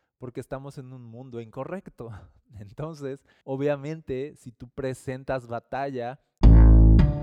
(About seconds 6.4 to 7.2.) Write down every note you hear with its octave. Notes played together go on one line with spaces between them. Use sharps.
A1
D3